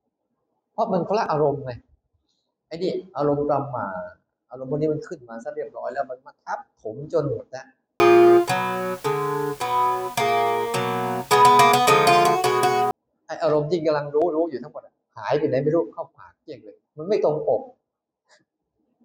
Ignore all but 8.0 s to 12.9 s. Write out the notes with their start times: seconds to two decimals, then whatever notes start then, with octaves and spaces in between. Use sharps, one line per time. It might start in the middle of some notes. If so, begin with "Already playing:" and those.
Already playing: A#2 F3 G#3 F4
8.48 B2 F#3
9.04 D3 G#3
9.60 B2 F#3 B3
10.17 A#2 G#3 A#3
10.74 B2 F#3
11.31 B2 G#3 B3
11.45 B3
11.59 A#3
11.73 B3
11.87 D3 F3 G#3 D#4
12.07 F4
12.25 F#4
12.44 B2 G#3 F#4
12.63 F#4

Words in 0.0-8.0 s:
เพราะมันคนละอารมณ์ไงไอ้นี่อารมณ์ประมาอารมณ์พวกนี้มันขึ้นมาซะเรียบร้อยแล้วมันมาทับถมจนหมดนะ